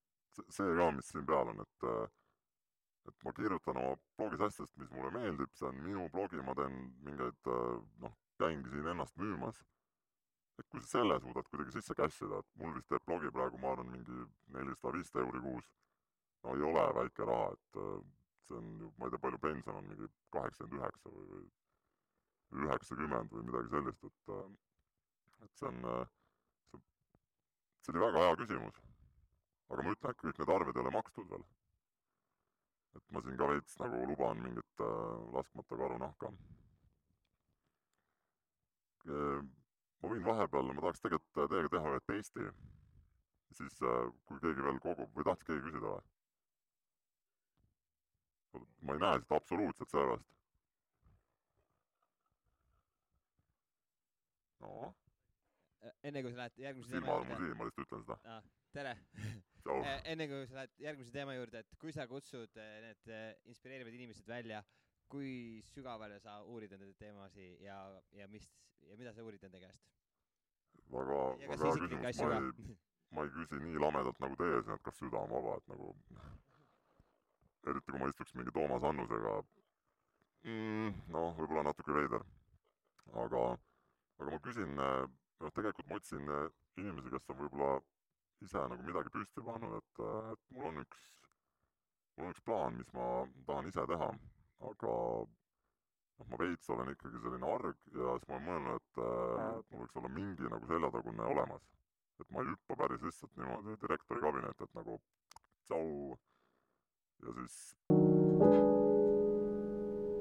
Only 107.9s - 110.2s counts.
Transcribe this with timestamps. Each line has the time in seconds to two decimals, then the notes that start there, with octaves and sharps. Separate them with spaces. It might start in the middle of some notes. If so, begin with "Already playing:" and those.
Already playing: D#3 F#3 D4 F#4 A#4
108.40 G#3 D4 G#4 B4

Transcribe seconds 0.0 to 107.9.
see ka, mis siin peal on, et et ma kirjutan oma blogis asjadest, mis mulle meeldib, see on minu blogi, ma teen mingeid noh, käingi siin ennast müümas. et kui sa selle suudad kuidagi sisse cash ida, et mul vist teeb blogi praegu, ma arvan, mingi nelisada, viissada euri kuus no ei ole väike raha, et äh, see on ju, ma ei tea, palju pension on, mingi kaheksakümmend üheksa või, või üheksakümmend või midagi sellist, et äh, et see on, äh, see, see oli väga hea küsimus. aga ma ütlen, et kõik need arved ei ole makstud veel. et ma siin ka veits nagu luban mingit laskmata karunahka. ma võin vahepeal, ma tahaks tegelikult teiega teha ühe testi, siis kui keegi veel kogub või tahtis keegi küsida või? Ma ei näe seda absoluutselt servast. no. enne kui sa lähed järgmise teema juurde. silma ma lihtsalt ütlen seda ah,. tere enne kui sa lähed järgmise teema juurde, et kui sa kutsud need inspireerivad inimesed välja, kui sügavale sa uurid nende teemasid ja, ja mis ja mida sa uurid nende käest? väga, väga hea küsimus, ma ei, ma ei küsi nii lamedalt nagu teie siin, et kas süda on vaba, et nagu eriti kui ma istuks mingi Toomas Annusega mm,, noh, võib-olla natuke veider. aga, aga ma küsin, noh, tegelikult ma otsin eh, inimesi, kes on võib-olla ise nagu midagi püsti pannud, et, eh, et mul on üks, mul on üks plaan, mis ma tahan ise teha, aga noh, ma veits olen ikkagi selline arg ja siis ma olen mõelnud, et, eh, et mul võiks olla mingi nagu seljatagune olemas. et ma ei hüppa päris lihtsalt niimoodi direktori kabinetti, et nagu tšau ja siis